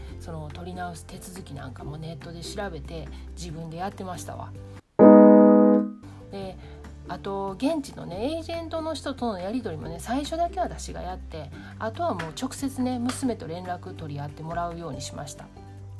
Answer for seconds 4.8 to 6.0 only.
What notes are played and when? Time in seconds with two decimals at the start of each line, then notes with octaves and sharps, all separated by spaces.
4.99 G#3 B3 D#4